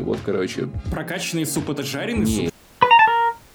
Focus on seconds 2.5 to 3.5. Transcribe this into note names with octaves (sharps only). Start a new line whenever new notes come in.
B4
A#5
A5
A#4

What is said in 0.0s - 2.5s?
Вот, короче. Прокачанный суп это жареный Нет.